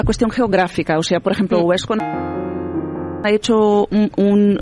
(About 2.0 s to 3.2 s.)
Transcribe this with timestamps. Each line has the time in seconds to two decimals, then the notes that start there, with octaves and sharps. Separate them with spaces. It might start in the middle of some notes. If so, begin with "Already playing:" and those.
Already playing: D#3 F5 G#5
2.13 F2
2.34 F#3
2.54 F2
2.74 D#3
2.95 F2